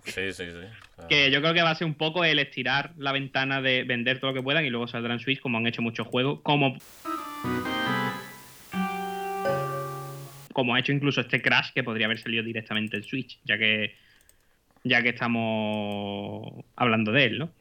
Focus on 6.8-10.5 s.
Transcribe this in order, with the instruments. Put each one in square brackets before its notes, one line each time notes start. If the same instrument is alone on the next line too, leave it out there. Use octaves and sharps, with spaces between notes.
[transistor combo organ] D#4 E4
D4
F#2 B2 B3 D#4
A#3 C4 D#4 G4 C5 G5
C3 G3 B3 G#4 A4 B5
[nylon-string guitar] F#3 [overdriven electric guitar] G4
[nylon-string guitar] C#3 F4 D5 [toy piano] C#5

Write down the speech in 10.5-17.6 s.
como ha hecho incluso este Crash, que podría haber salido directamente en Switch, ya que ya que estamos hablando de él, ¿no?